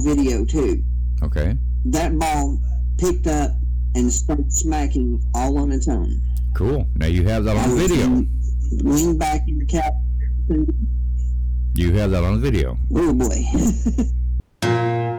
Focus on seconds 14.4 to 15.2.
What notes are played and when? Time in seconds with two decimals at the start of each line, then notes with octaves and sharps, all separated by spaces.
14.62 A#2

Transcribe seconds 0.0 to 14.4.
video too. Okay. That ball picked up and started smacking all on its own. Cool. Now you have that on video. Lean back in your couch. You have that on video. Oh boy.